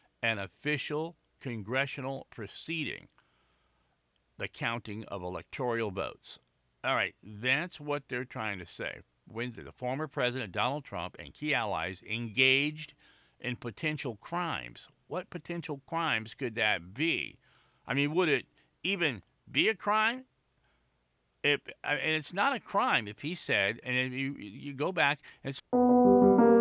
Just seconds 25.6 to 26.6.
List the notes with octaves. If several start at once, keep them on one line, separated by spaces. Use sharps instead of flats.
B3
B3
G3
G3
A#3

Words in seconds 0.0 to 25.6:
an official congressional proceeding, the counting of electoral votes. All right, that's what they're trying to say. When the former president Donald Trump and key allies engaged in potential crimes. What potential crimes could that be? I mean, would it even be a crime? If, and it's not a crime if he said, and you, you go back, it's